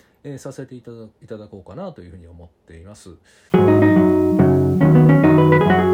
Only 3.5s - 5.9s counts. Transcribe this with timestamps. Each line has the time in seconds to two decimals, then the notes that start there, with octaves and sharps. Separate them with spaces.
3.54 G#2 F#3 G#4
3.68 D#4
3.82 D#4
3.96 F#2 F#3
4.39 F#2 C#3 F#3
4.81 D#2 D#3 F#3 C#4
4.95 B3
5.09 C#4
5.23 F#2 D#3 F#3 D#4
5.38 B4
5.52 B4
5.61 G#4
5.66 F#2 F#3 F#4
5.79 G#4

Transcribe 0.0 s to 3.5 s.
えーさせていただこうかなというふうに思っています。